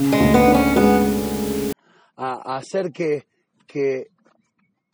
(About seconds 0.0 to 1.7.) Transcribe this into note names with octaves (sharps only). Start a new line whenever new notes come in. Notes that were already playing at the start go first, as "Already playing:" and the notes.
Already playing: C#3
G#3
D2
B3
D4
C#4
G#3 B3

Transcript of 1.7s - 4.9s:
a, hacer que, que,